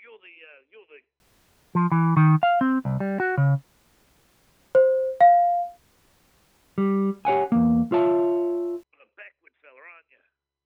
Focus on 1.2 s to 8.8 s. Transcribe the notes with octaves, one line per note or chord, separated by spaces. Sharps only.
F3
E3
D#3
F5
C4
C2
G3
F#4
C#3
C5
F5
G3
G4 C#5 F#5 G#5
E2 A#3
F4 C#5 E5 A5